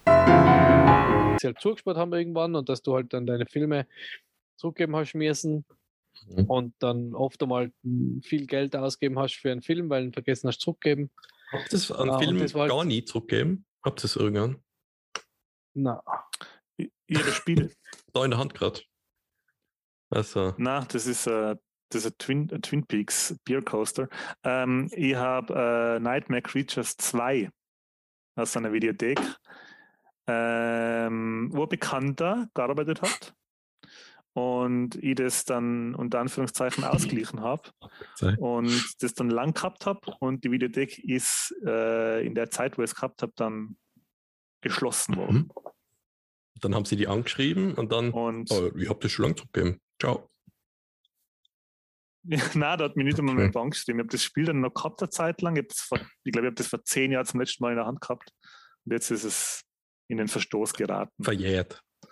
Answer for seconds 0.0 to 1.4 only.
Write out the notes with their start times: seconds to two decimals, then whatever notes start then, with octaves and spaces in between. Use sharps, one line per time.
0.07 F1 E5
0.27 E2 C#3 F3 F5
0.47 F1 F#5
0.67 E2 C#3 F3
0.87 A#1 G#5
1.07 G#2 F3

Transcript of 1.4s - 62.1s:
sie halt zugesperrt haben irgendwann und dass du halt dann deine Filme zurückgeben hast müssen Mhm. und dann oft einmal viel Geld ausgeben hast für einen Film, weil du ihn vergessen hast zurückgeben. Habt ihr das an Ja, Filmen das halt- gar nie zurückgegeben? Habt ihr das irgendwann? Na, Ihr Spiel. Da in der Hand gerade. Also, Na, das ist, äh, das ist ein Twin, ein Twin Peaks Beer Coaster. Ähm, ich habe äh, Nightmare Creatures 2 aus einer Videothek, ähm, wo ein Bekannter gearbeitet hat. Und ich das dann unter Anführungszeichen ausgeglichen habe und das dann lang gehabt habe. Und die Videothek ist äh, in der Zeit, wo ich es gehabt habe, dann geschlossen worden. mhm. dann haben sie die angeschrieben und dann, Und oh, ich hab das schon lange zurückgegeben. Ciao. Ja, nein, da hat mich nicht einmal Okay. meine Bank gestimmt. Ich habe das Spiel dann noch gehabt eine Zeit lang. Ich, vor, ich glaube, ich habe das vor zehn Jahren zum letzten Mal in der Hand gehabt. Und jetzt ist es in den Verstoß geraten. Verjährt.